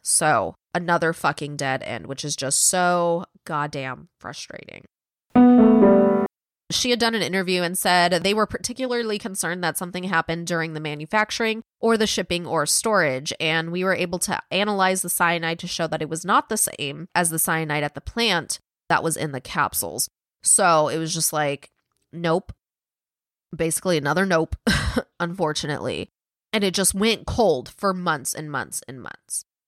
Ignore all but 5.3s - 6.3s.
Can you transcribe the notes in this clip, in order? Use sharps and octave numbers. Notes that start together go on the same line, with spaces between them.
B3
A3
G3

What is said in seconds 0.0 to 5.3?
So, another fucking dead end, which is just so goddamn frustrating.